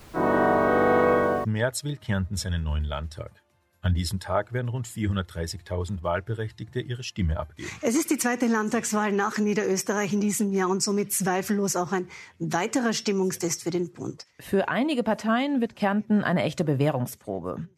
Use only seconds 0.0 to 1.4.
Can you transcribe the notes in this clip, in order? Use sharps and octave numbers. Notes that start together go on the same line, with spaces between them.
G2 D3 E3 B3 D#4 F#4